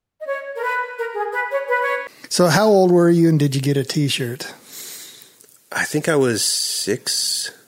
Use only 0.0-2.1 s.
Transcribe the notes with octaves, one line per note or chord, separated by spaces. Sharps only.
D#5
C#5
A#4
B4
A#4
G#4
B4
C#5
B4
C#5